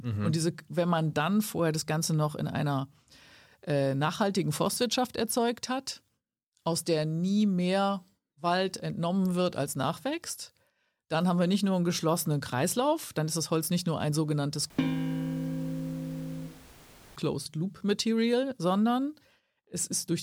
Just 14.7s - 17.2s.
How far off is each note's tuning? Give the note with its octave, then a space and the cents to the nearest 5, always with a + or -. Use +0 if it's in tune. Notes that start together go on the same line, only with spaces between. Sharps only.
E3 -40 C4 +5